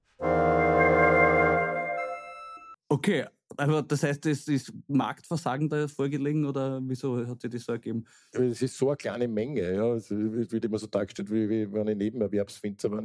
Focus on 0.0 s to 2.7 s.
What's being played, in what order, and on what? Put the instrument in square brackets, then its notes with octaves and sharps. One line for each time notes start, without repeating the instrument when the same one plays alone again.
[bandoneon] E2 D#3 [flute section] C5 D5 F5
[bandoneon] E6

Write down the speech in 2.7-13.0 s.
Okay, aber das heißt, es ist Marktversagen da vorgelegen oder wieso hat sich das so ergeben? Es ist so eine kleine Menge, ja. Es wird immer so dargestellt, wie, wie wenn ich Nebenerwerbswinzer war.